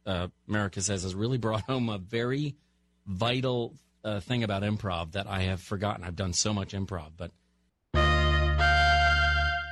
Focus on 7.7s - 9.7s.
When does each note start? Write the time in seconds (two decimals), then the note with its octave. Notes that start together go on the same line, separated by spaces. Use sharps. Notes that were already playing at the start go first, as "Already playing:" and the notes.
7.94 D2 F4 D#5
8.59 F5 G6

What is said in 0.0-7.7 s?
Uh, America says has really brought home a very vital uh, thing about improv that I have forgotten. I've done so much improv, but